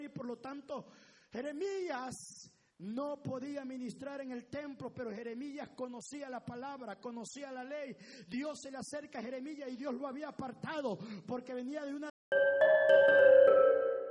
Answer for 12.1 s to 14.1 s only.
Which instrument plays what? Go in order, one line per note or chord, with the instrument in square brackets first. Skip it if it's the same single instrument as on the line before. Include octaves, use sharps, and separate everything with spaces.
[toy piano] C#5
D#5
C#5
C#5
C5
A#4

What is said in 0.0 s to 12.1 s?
y por lo tanto Jeremías no podía ministrar en el templo, pero Jeremías conocía la palabra, conocía la ley. Dios se le acerca a Jeremías y Dios lo había apartado porque venía de una